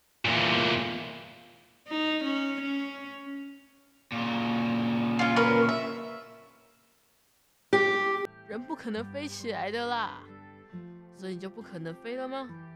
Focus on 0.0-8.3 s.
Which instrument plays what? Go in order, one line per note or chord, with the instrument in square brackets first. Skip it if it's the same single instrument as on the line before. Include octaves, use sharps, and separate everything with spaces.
[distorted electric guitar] E2 A#2
[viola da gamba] D#4
C#4
C#4
[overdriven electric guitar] A#2 C#3
[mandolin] C#4 F4
C#4 A#4 B4
E5
[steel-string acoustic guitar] G4